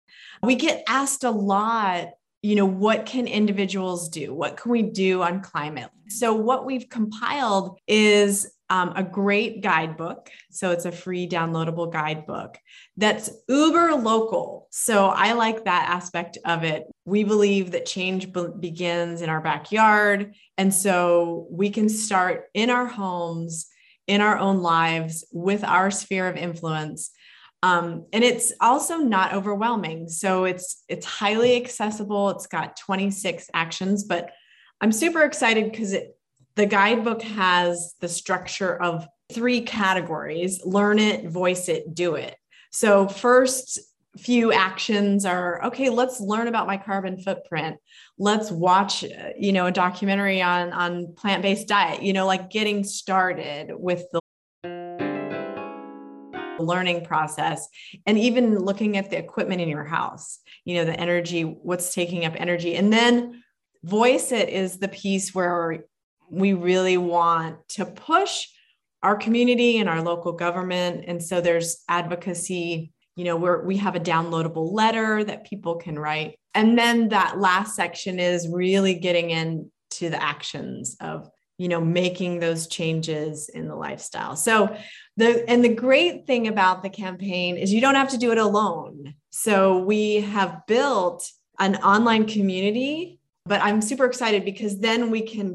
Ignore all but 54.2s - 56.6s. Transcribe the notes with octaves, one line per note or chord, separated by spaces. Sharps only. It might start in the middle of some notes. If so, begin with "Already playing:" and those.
F3
D3 G3 G#3 C4
E5
C4 E4 B4
C#4
D#4 F4 G4 F#5